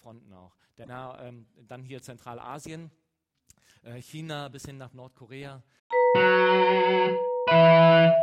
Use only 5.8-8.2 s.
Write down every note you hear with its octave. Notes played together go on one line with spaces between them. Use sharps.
B4 A#5
F#3
E3 B4 E5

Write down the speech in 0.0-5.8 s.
Fronten auch. Der Nahe, ähm, dann hier Zentralasien, äh, China bis hin nach Nordkorea.